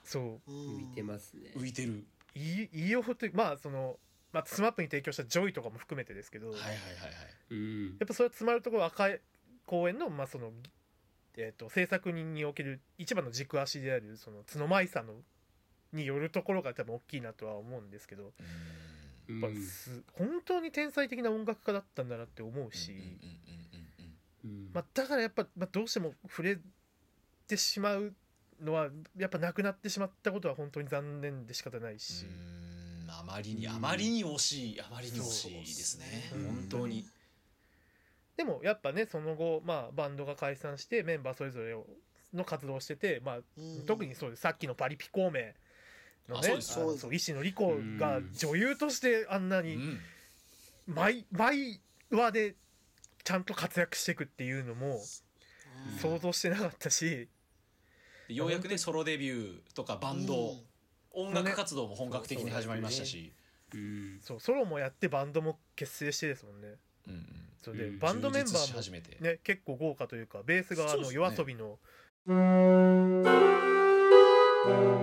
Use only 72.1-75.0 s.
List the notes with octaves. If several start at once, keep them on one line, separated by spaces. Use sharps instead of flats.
F#3
C4 F#4 A4 A#4 C5
G4
G#4 B4
B2 G3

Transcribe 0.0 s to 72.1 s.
そう。うん。浮いてますね。浮いてる。いいよというまあその、まあ、スマップに提供した「ジョイ」とかも含めてですけど、はいはいはいはい。うん。やっぱそれ詰まるところは赤い公園の,、まあそのえー、と制作人における一番の軸足であるその津野米咲さんのによるところが多分大きいなとは思うんですけどうん。やっぱす、本当に天才的な音楽家だったんだなって思うし、まあ、だからやっぱ、まあ、どうしても触れてしまうのはやっぱなくなってしまったことは本当に残念で仕方ないし。あまりにあまりに惜しいあまりに惜しいですね。本当に。でもやっぱねその後、まあ、バンドが解散してメンバーそれぞれの活動をしてて、まあうん。特にそうです。さっきのパリピ孔明のねあそうの野莉子が女優としてあんなにうん。毎毎話でちゃんと活躍していくっていうのもうん。想像してなかったし、でようやくねソロデビューとかバンド、うん。音楽活動も本格的に始まりましたし、うん。そうソロもやってバンドも結成してですもんね。うんうん。それで、うん。バンドメンバ充実しー始めて。もね結構豪華というかベースがあのそうですね。夜遊びの